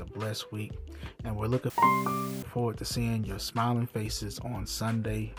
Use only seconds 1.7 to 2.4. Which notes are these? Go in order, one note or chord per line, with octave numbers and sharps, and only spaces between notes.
A#5
C3 G3 C6
D6